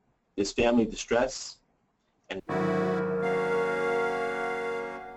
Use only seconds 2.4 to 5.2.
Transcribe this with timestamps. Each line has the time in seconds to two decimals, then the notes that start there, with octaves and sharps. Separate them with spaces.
2.49 G#1 D3 F#3 E4 F#4 A#4
3.22 A#3 C#4 F#4 F5